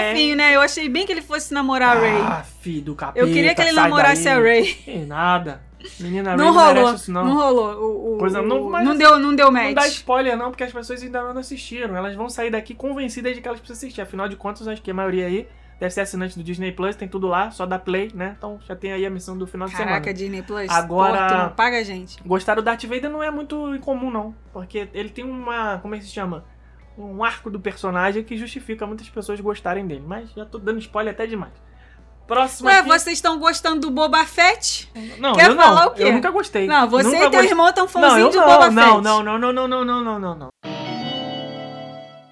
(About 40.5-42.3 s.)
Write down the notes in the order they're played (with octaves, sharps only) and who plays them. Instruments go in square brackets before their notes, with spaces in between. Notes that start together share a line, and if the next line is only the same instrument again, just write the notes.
[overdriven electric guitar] C2 D#3 [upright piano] G3 [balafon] D#4 A#4 [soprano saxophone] E5
[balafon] A#3 D#4 F4 [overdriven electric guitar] F#5
[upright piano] A2 D3 C4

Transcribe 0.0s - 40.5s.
fofinho, né? Eu achei bem que ele fosse namorar a Ray. Ah, filho do capeta. Eu queria que ele namorasse daí. a Ray. Que nada. Menina Não Ray não rolou, isso, não. não. rolou. O, o- Coisa não- mas- não deu, não deu match. Não dá spoiler não, porque as pessoas ainda não assistiram. Elas vão sair daqui convencidas de que elas precisam assistir. Afinal de contas, acho que a maioria aí deve ser assinante do Disney Plus, tem tudo lá, só dá play, né? Então já tem aí a missão do final de Caraca, semana. Disney Plus. Agora- Pô, não paga a gente. Gostar do Darth Vader não é muito incomum, não. Porque ele tem uma. Como é que se chama? Um arco do personagem que justifica muitas pessoas gostarem dele. Mas já tô dando spoiler até demais. Próximo Ué, aqui... vocês estão gostando do Boba Fett? Não, quer eu não. falar o quê? Eu nunca gostei. Não, você Nunca e teu gostei. irmão estão Não, fãzinho eu de não, Boba não, Fett. não, não, não, não, não, não, não, não, não.